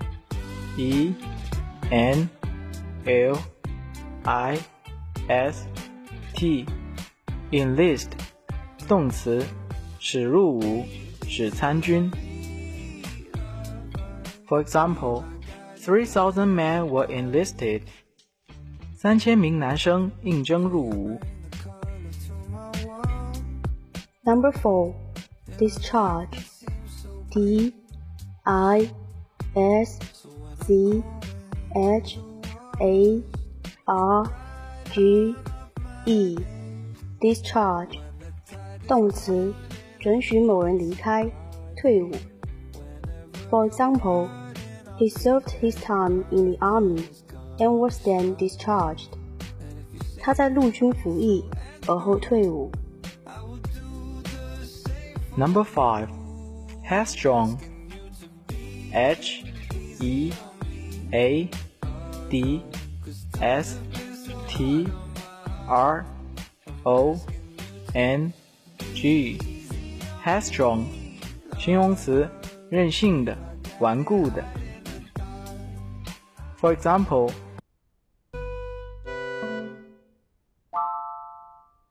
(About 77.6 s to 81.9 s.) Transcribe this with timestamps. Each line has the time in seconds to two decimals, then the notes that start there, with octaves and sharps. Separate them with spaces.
78.34 G1 B4
79.06 C3 B4
79.42 A3
80.73 F5 A5 C6 D6 E6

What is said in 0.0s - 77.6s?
E N L I S T. Enlist. 动词，使入伍，使参军。For example, three thousand men were enlisted. 三千名男生应征入伍。Number four, discharge. D I S C H A R G E. Discharge. 动词，准许某人离开，退伍。For example, he served his time in the army and was then discharged. 他在陆军服役，而后退伍。Number five, headstrong. H E A D S T R O N G. Headstrong. 形容词，任性的，顽固的。For example.